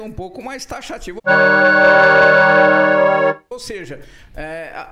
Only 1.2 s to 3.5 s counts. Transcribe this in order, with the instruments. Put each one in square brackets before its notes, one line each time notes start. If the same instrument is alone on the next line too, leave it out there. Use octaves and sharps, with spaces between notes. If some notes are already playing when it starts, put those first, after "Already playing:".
[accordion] D#3 G3 C#5 [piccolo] F#6